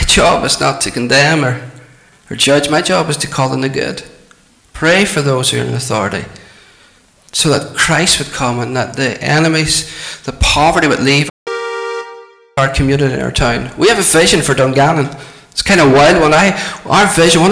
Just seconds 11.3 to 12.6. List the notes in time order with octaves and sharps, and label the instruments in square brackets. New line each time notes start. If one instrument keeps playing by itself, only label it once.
[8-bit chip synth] G4 A#4